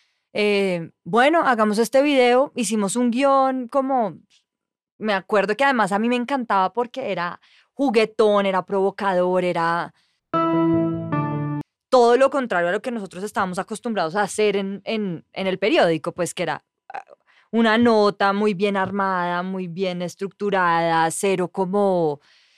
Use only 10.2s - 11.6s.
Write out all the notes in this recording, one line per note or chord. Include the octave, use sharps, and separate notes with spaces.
E3 E4
E3
A2
A2
D3 D4
D3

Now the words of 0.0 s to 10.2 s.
eh, bueno, hagamos este video, hicimos un guion como, me acuerdo que además a mí me encantaba porque era juguetón, era provocador, era